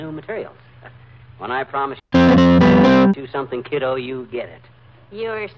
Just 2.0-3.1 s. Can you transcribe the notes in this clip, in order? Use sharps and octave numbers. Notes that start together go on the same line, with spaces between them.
F2 C4
B3
C4
G3 B3
C4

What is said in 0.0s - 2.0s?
new materials. When I promise